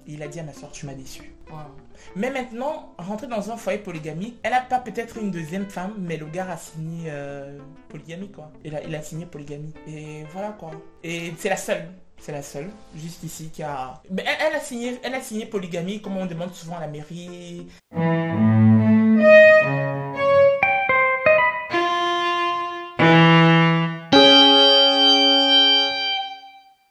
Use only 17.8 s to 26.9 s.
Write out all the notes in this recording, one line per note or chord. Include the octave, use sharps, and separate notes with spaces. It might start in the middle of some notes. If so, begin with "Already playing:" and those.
E3
A2
A3
D#5
C#3
C#5
G5
C5
D#5
B5
F4
E3
C#4 G#4 G5